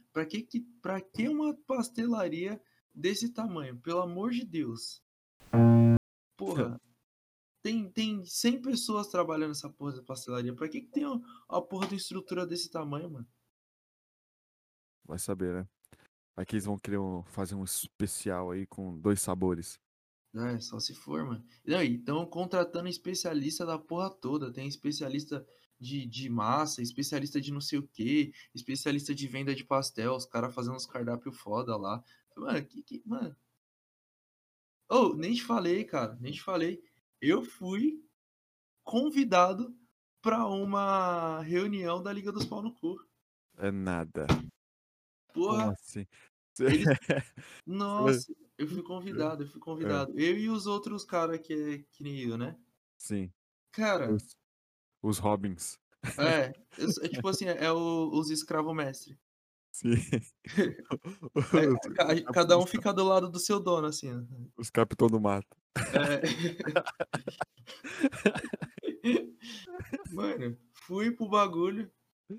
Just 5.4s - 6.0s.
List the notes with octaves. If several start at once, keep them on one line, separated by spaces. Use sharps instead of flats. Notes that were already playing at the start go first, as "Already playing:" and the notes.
A#2